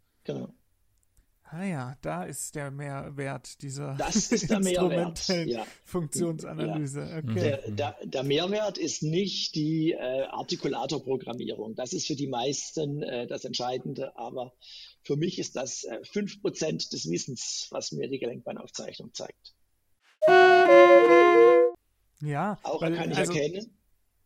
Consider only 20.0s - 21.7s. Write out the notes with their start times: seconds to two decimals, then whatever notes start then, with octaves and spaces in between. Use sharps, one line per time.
20.22 D#5
20.29 F#4 F5
20.49 F5
20.68 F4 C#5
20.88 C#5
21.00 A#4
21.09 F4 B4
21.21 G#4
21.35 A#4
21.47 B4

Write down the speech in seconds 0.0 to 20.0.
Genau. Ah ja, da ist der Mehrwert dieser das ist der Mehrwert, ja. Funktionsanalyse. Ja. Okay. Der, der, der, Mehrwert ist nicht die äh, Artikulatorprogrammierung. Das ist für die meisten äh, das Entscheidende, aber für mich ist das äh, fünf äh, Prozent des Wissens, was mir die Gelenkbahnaufzeichnung zeigt.